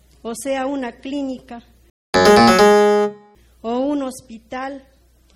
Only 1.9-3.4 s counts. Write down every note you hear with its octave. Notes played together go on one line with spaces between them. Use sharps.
F#2
G#3
A#2
F#3
G#3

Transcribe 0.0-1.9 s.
o sea, una clínica